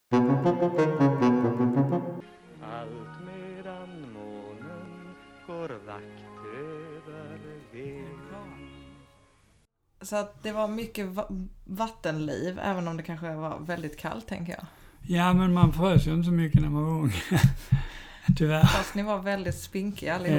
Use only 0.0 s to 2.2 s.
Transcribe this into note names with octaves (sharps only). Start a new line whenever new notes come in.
B2
C#3
F3
F3
D#3
C#3
B2
A#2
B2
C#3
F3